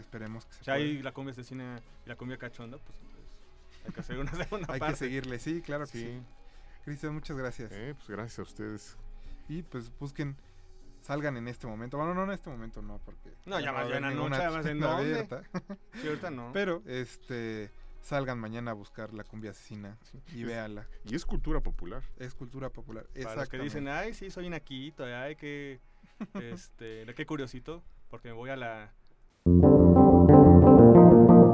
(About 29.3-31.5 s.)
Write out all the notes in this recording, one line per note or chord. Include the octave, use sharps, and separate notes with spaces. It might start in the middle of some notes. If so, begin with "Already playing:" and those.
F2
D3 G3 C4
F2
D3 G3 C4
F2
D3 G3 C4
F2
D3 G3 C4
A#2
F3 A#3 D#4
A#2
F3 A#3 D#4